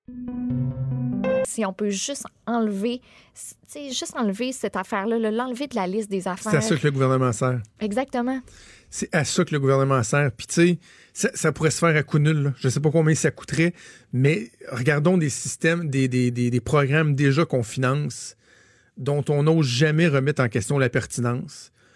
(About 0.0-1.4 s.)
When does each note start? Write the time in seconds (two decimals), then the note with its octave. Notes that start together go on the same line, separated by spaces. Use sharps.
0.08 B3
0.28 B3
0.50 C3
0.70 C3
0.91 B3
1.13 G3
1.24 C5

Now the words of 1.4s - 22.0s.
Si on peut juste enlever, juste enlever cette affaire-là, là, l'enlever de la liste des C'est affaires. à ça que le gouvernement sert. Exactement. C'est à ça que le gouvernement sert. Puis tu sais, ça, ça pourrait se faire à coup nul. là. Je sais pas combien ça coûterait, mais regardons des systèmes, des, des, des, des programmes déjà qu'on finance, dont on n'ose jamais remettre en question la pertinence.